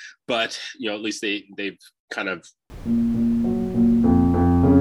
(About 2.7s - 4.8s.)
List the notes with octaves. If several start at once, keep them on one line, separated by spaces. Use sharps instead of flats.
A#2
A#2
F#3
A#2
F2
F2
C#3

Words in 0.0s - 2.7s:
but you know at least they they've kind of